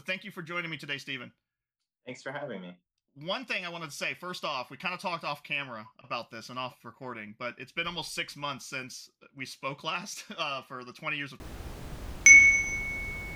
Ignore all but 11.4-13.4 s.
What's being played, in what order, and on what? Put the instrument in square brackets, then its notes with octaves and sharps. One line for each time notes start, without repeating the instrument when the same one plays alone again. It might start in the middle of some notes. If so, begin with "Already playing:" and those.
[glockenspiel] C#7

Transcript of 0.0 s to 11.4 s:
thank you for joining me today, Steven. Thanks for having me. One thing I wanted to say first off, we kind of talked off camera about this and off recording, but it's been almost six months since we spoke last uh, for the 20 Years of